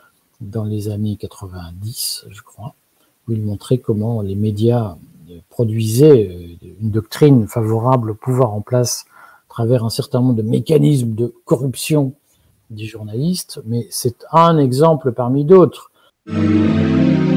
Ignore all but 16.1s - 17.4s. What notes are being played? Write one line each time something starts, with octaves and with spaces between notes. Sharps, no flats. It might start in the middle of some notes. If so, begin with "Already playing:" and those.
G2 E3 A3 D#4 E6
F#2 D#3 A3 C4 E4 D#6
D#3 F#3 C4 D#4